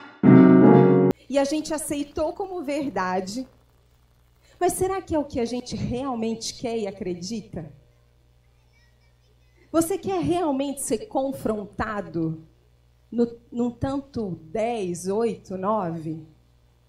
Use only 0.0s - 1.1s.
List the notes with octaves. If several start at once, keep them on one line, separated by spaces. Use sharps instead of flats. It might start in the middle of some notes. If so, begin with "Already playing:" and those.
C3 D#3 F#3
C#3 F#3 A#3 C#4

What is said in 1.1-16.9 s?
e a gente aceitou como verdade. Mas será que é o que a gente realmente quer e acredita? Você quer realmente ser confrontado no, num tanto 10, 8, 9?